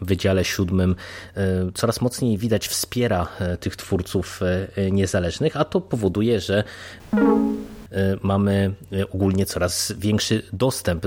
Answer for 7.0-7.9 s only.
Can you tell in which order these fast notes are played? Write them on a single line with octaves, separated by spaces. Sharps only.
G#3 A#4 C#4 A3 G#4